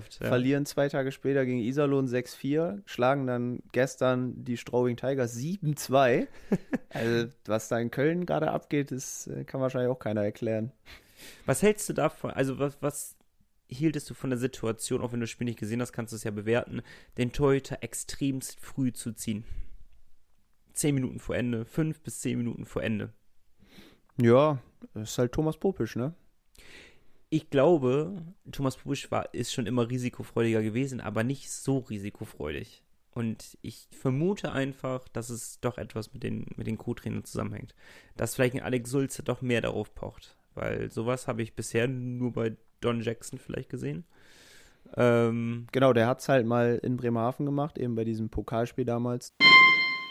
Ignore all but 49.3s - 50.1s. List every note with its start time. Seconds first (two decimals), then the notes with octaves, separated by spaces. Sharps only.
49.41 C6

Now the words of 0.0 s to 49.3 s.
verlieren zwei Tage später gegen Iserlohn 6-4, schlagen dann gestern die Straubing Tigers 7-2. also, was da in Köln gerade abgeht, das äh, kann wahrscheinlich auch keiner erklären. Was hältst du davon? Also, was, was hieltest du von der Situation, auch wenn du das Spiel nicht gesehen hast, kannst du es ja bewerten, den Torhüter extremst früh zu ziehen? Zehn Minuten vor Ende, fünf bis zehn Minuten vor Ende. Ja, ist halt Thomas Popisch, ne? Ich glaube, Thomas Pusch war, ist schon immer risikofreudiger gewesen, aber nicht so risikofreudig. Und ich vermute einfach, dass es doch etwas mit den, mit den Co-Trainern zusammenhängt. Dass vielleicht ein Alex Sulze doch mehr darauf pocht. Weil sowas habe ich bisher nur bei Don Jackson vielleicht gesehen. Ähm, genau, der hat es halt mal in Bremerhaven gemacht, eben bei diesem Pokalspiel damals,